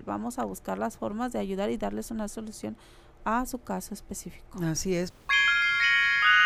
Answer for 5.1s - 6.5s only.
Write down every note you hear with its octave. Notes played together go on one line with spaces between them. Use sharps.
C#6 G#6 C7 D7 D#7 G7
F6
C7
A#6 C#7 D#7 F#7
D#6 F#6 F7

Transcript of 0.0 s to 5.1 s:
Vamos a buscar las formas de ayudar y darles una solución a su caso específico. Así es,